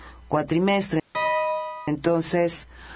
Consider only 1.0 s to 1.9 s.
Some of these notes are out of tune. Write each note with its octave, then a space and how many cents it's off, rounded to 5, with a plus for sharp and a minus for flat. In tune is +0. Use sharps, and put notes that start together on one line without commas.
D#5 +0 B5 -10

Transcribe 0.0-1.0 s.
cuatrimestre.